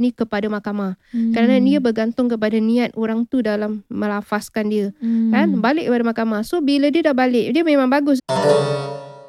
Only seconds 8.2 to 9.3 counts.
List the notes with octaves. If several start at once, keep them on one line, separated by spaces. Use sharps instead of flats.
C3
G2
D3
C#3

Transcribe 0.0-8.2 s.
ni kepada mahkamah. Hmm. Kerana dia bergantung kepada niat orang tu dalam melafazkan dia Hmm. kan balik kepada mahkamah. So bila dia dah balik, dia memang bagus